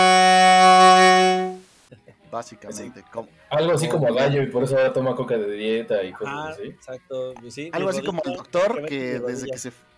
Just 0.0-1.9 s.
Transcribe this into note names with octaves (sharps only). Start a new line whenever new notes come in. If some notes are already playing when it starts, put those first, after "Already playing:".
Already playing: F#3 F#4